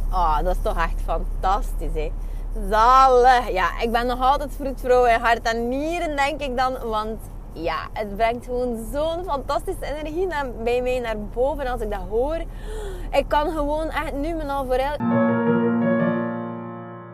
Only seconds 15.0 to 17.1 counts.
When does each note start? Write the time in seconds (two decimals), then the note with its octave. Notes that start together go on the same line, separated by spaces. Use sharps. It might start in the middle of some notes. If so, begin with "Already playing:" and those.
Already playing: A#2 F3 A5
15.11 A#2 C#5
15.29 A#2 A#4
15.46 F3 A#4
15.63 A#2 A#4
15.82 F3 C#5
15.99 F3 D5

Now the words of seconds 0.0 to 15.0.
Oh, dat is toch echt fantastisch, hè. Zalig. Ja, ik ben nog altijd vroedvrouw in hart en nieren, denk ik dan. Want ja, het brengt gewoon zo'n fantastische energie naar, bij mij naar boven als ik dat hoor. Ik kan gewoon echt nu me al voor,